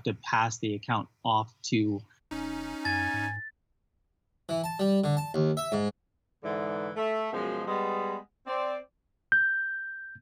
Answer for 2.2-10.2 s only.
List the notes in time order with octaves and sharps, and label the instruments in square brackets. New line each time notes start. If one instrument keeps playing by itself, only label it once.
[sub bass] F1 [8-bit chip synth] C#4 D#4
[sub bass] F#2 [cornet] G#5 [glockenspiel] A6
[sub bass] G#2
[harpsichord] E3
A5
G3
D3
A5
D#2
E5
G#2
[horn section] G#2 D3 E3
A3 E5
F#2 B2 F3 G#3
G3 G#3 B3
C4 D5
[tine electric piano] G6